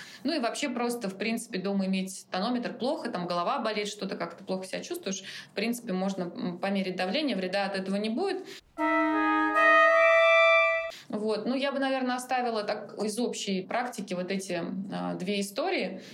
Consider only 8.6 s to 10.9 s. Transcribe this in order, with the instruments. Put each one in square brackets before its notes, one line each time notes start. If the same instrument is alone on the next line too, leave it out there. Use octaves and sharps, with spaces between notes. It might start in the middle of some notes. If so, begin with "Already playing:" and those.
[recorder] D#4 [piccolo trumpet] E5
[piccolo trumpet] G#4
[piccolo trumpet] D#5 [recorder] E5
[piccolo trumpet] D6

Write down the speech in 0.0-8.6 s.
Ну и вообще просто, в принципе, дома иметь тонометр плохо, там голова болит, что-то как-то плохо себя чувствуешь. В принципе, можно померить давление, вреда от этого не будет.